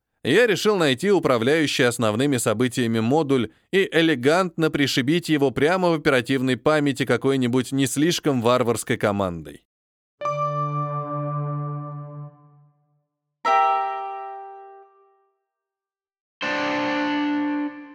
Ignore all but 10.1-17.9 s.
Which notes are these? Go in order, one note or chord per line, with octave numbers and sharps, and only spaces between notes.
D3 D5 D6
G4 A#4 E5 A#5
D4 C5